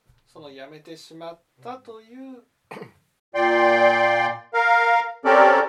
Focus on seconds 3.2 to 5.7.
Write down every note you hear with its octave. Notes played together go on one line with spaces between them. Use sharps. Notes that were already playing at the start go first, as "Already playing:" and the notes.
A#2 D5 G5 C6
A#4 F5
C4 C#4 G4 A4 A#4 D5